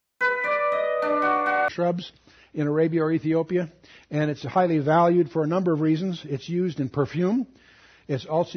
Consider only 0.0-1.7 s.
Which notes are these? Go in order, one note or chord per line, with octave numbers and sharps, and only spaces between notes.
B4
D5
D#5
D4
F#4
F#4